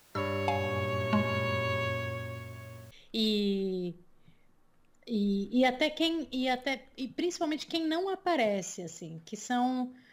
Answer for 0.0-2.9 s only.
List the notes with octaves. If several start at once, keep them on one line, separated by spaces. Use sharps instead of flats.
G2 C#5 E6
F#2 A#2 F5 G#5
G#3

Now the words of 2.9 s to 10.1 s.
E, e, e até quem, e até, e principalmente quem não aparece, assim, que são